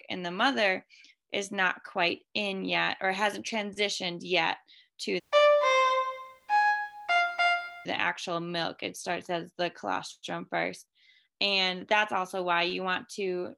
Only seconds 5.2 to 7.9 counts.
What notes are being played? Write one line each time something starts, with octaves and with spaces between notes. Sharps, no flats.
D5
C5
G#5
F5
F5